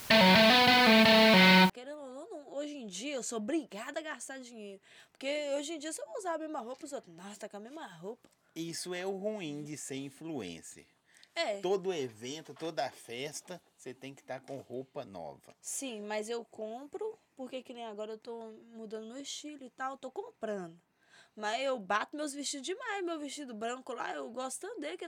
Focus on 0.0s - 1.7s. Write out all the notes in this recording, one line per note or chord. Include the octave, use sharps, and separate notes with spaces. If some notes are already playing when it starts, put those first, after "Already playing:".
A3
F#3
A3
B3
B3
A3
A3
F#3